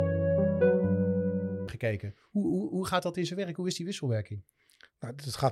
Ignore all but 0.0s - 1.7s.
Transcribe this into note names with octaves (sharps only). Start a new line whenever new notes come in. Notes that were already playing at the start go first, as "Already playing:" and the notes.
Already playing: F#2 E3 C#5
F#2
G3
F#3 B4
G2